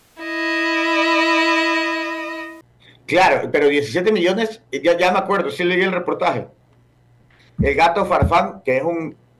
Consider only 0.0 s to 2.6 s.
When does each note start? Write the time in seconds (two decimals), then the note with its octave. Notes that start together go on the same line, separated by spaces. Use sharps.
0.23 E4 D#5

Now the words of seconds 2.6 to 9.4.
Claro, pero 17 millones, ya, ya me acuerdo, sí leí el reportaje. El gato Farfán, que es un